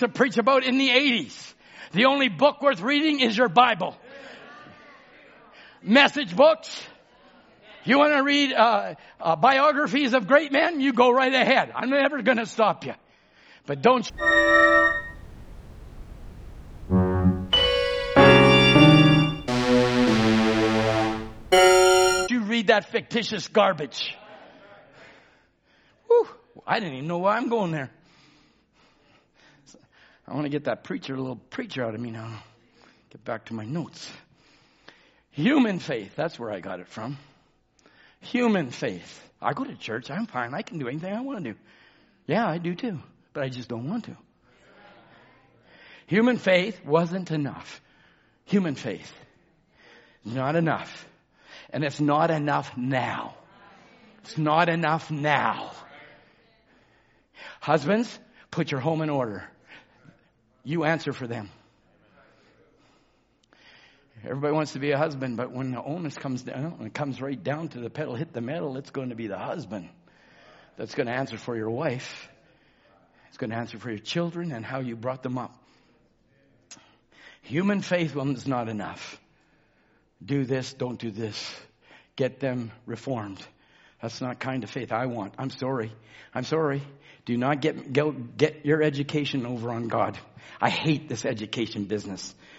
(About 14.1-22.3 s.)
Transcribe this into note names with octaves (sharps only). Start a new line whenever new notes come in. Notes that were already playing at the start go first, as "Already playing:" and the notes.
E4 D5 A#6
F#2
B4 C#5 F#7
C2 C#4 F#4 G#4 D6 F7
D#3 D4
B2
A2
F#3 F6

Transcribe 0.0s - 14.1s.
to preach about in the 80s. The only book worth reading is your Bible. Message books. You want to read uh, uh, biographies of great men? You go right ahead. I'm never going to stop you. But don't